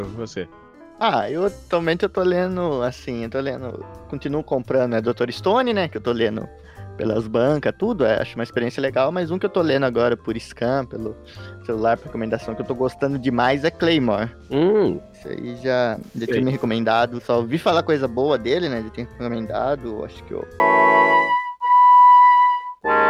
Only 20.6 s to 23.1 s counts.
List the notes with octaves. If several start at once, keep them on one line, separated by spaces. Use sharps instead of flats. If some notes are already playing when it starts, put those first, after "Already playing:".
Already playing: F#2 E3 A3 C#4 B5
B5
D#2 D#3 G#3 C#4 A5